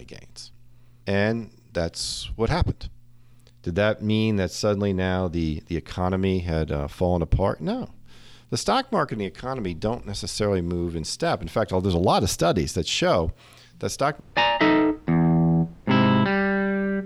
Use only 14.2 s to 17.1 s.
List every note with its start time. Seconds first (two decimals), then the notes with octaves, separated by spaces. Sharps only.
14.37 D5 G#5 A#5
14.61 D#4 A4 D#5 E5
15.08 E2
15.87 G#2 C3 E4
16.26 G3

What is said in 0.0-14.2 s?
gains. And that's what happened. Did that mean that suddenly now the, the economy had uh, fallen apart? No. The stock market and the economy don't necessarily move in step. In fact, there's a lot of studies that show that stock